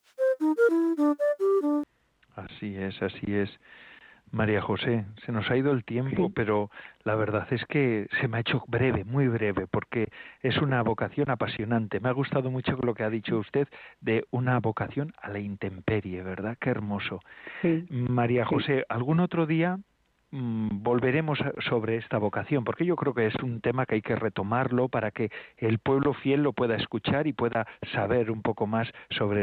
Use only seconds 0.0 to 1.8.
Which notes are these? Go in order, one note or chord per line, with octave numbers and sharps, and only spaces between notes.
C5
D#4
A#4
E4
D4
D5
G4
D4